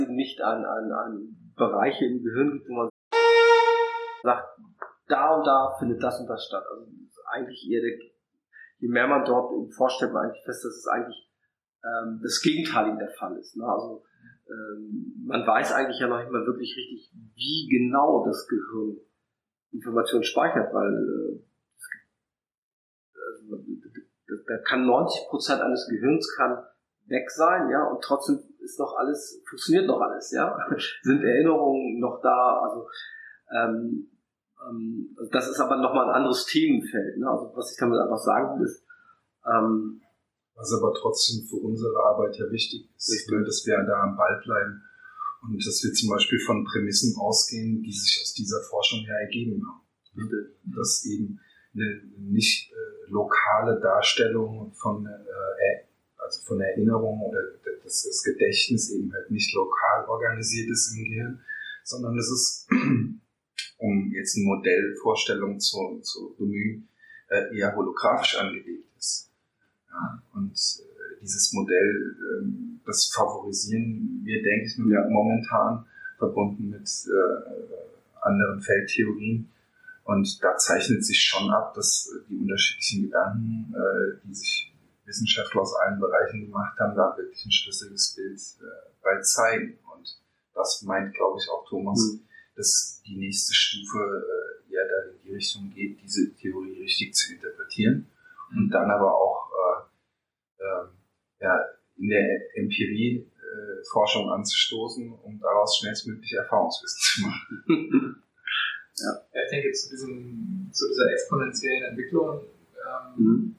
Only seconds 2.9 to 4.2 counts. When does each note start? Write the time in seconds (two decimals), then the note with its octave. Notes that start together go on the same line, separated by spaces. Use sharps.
3.13 A#4